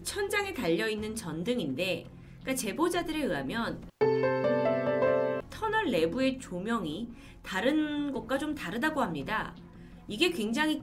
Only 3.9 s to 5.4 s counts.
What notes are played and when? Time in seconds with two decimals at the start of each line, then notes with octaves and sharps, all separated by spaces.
4.01 C3 A4
4.23 C5
4.43 G3 B3 D5
4.65 E5
4.86 C3 D5
5.02 C5
5.07 D5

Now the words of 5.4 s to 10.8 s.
터널 내부의 조명이 다른 곳과 좀 다르다고 합니다. 이게 굉장히